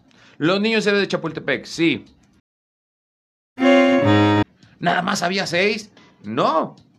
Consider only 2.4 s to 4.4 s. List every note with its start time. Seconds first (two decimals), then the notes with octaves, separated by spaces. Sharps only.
3.59 C4 F4 C#5
4.02 G#2 D#4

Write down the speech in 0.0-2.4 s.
Los niños héroes de Chapultepec, sí.